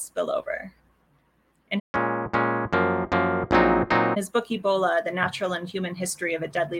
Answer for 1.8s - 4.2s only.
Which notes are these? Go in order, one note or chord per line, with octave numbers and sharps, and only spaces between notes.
A#2 G#3 C#4
A#2 G#3 C#4
F#2 F3 A#3
F#2 F3 A#3
A#1 A#2 F#3 C4 D#4
A#2 F#3 C4 D#4